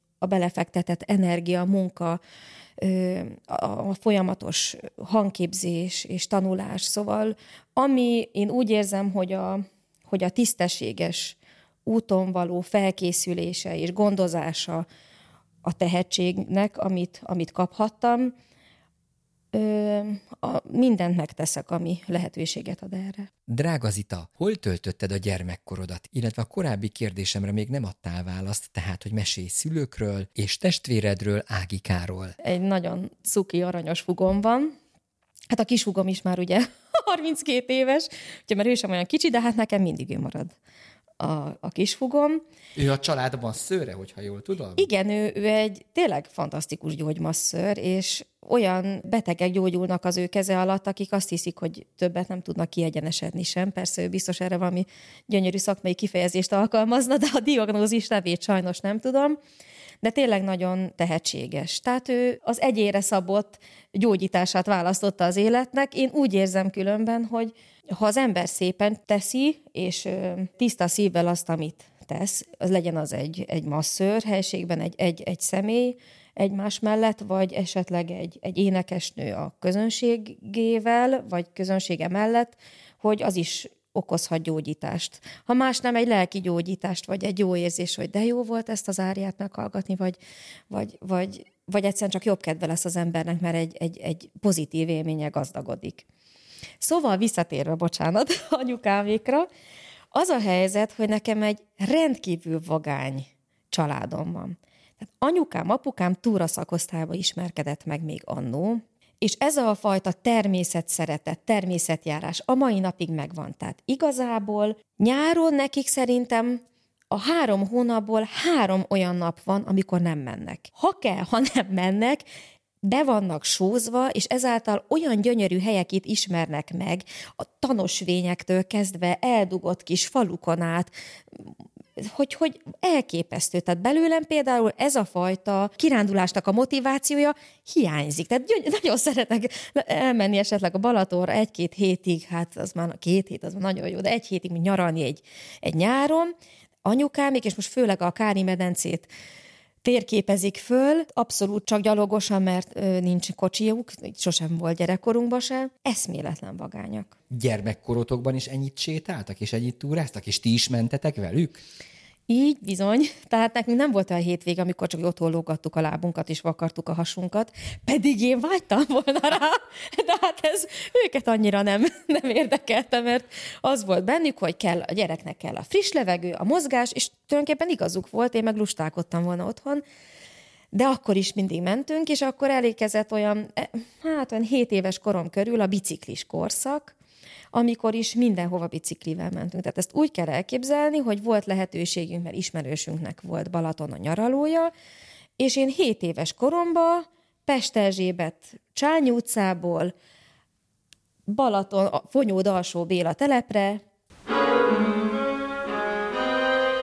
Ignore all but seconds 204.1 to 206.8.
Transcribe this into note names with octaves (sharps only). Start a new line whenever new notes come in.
D3 A#3 C#4 G#4 A#4 B4
G#3 A3
C#4
F#3 G#3
B3 C4 D#5 G5